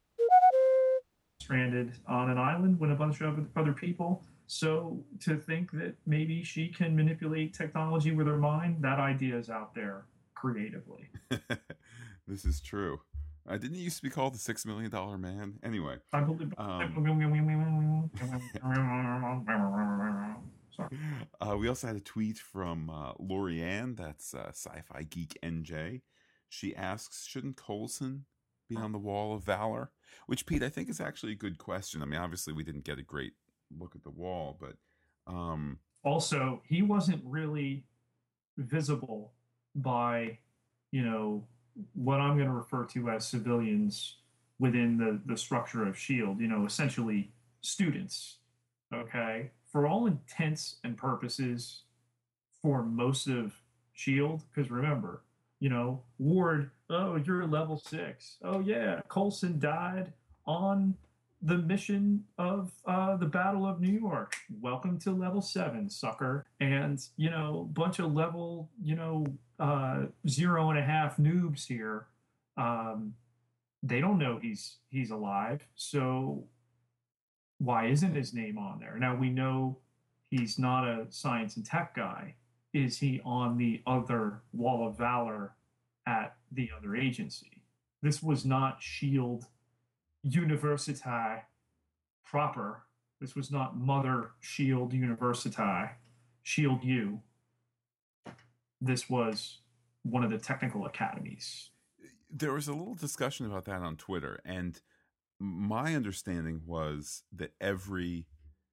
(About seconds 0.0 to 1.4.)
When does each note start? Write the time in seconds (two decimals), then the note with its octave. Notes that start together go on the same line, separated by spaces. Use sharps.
0.19 A#4
0.30 F#5
0.41 F#5
0.52 C5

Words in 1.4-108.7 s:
stranded on an island with a bunch of other people. So to think that maybe she can manipulate technology with her mind, that idea is out there creatively. this is true. Uh, didn't he used to be called the Six Million Dollar Man? Anyway, Um, uh, we also had a tweet from uh, Lorianne, that's uh, Sci-Fi Geek NJ. She asks, shouldn't Coulson be on the wall of valor? Which, Pete, I think is actually a good question. I mean, obviously, we didn't get a great look at the wall, but. Um... Also, he wasn't really visible by, you know, what I'm going to refer to as civilians within the, the structure of SHIELD, you know, essentially students. Okay. For all intents and purposes, for most of SHIELD, because remember, you know, Ward, oh, you're level six. Oh, yeah, Coulson died on the mission of uh, the Battle of New York. Welcome to level seven, sucker. And, you know, bunch of level, you know, uh, zero and a half noobs here. Um, they don't know he's he's alive. So why isn't his name on there? Now we know he's not a science and tech guy, is he on the other wall of valor at the other agency? This was not Shield University proper. This was not Mother Shield University. Shield U, this was one of the technical academies. There was a little discussion about that on Twitter, and my understanding was that every